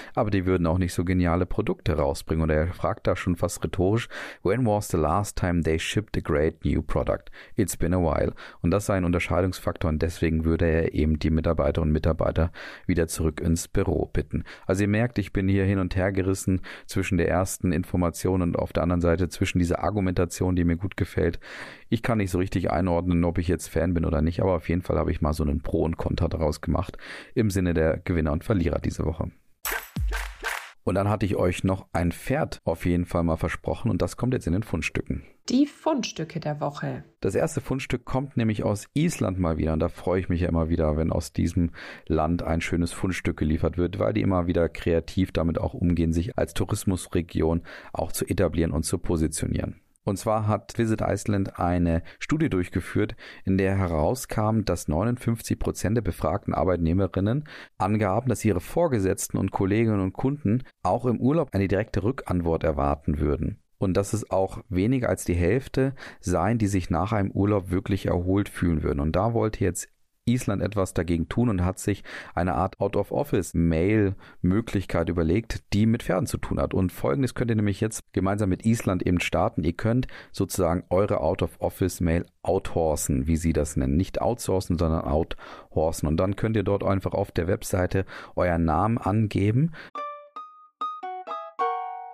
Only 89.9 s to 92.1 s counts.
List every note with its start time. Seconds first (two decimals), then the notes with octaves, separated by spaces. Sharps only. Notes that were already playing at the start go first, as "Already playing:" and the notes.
89.95 D5 D6
90.36 D#6
90.81 D#6
91.03 F#4
91.27 E5 G#5 B5 D#6
91.59 A#4 F#5 G5 C#6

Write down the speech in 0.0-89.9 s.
aber die würden auch nicht so geniale Produkte rausbringen. Und er fragt da schon fast rhetorisch, when was the last time they shipped a great new product? It's been a while. Und das sei ein Unterscheidungsfaktor und deswegen würde er eben eben die Mitarbeiterinnen und Mitarbeiter wieder zurück ins Büro bitten. Also ihr merkt, ich bin hier hin und her gerissen zwischen der ersten Information und auf der anderen Seite zwischen dieser Argumentation, die mir gut gefällt. Ich kann nicht so richtig einordnen, ob ich jetzt Fan bin oder nicht, aber auf jeden Fall habe ich mal so einen Pro und Contra daraus gemacht im Sinne der Gewinner und Verlierer diese Woche. Und dann hatte ich euch noch ein Pferd auf jeden Fall mal versprochen und das kommt jetzt in den Fundstücken. Die Fundstücke der Woche. Das erste Fundstück kommt nämlich aus Island mal wieder und da freue ich mich ja immer wieder, wenn aus diesem Land ein schönes Fundstück geliefert wird, weil die immer wieder kreativ damit auch umgehen, sich als Tourismusregion auch zu etablieren und zu positionieren. Und zwar hat Visit Iceland eine Studie durchgeführt, in der herauskam, dass 59 Prozent der befragten Arbeitnehmerinnen angaben, dass ihre Vorgesetzten und Kolleginnen und Kunden auch im Urlaub eine direkte Rückantwort erwarten würden. Und dass es auch weniger als die Hälfte seien, die sich nach einem Urlaub wirklich erholt fühlen würden. Und da wollte jetzt Island etwas dagegen tun und hat sich eine Art Out-of-Office-Mail-Möglichkeit überlegt, die mit Pferden zu tun hat. Und folgendes könnt ihr nämlich jetzt gemeinsam mit Island eben starten. Ihr könnt sozusagen eure Out-of-Office-Mail outhorsen, wie sie das nennen. Nicht outsourcen, sondern outhorsen. Und dann könnt ihr dort einfach auf der Webseite euren Namen angeben,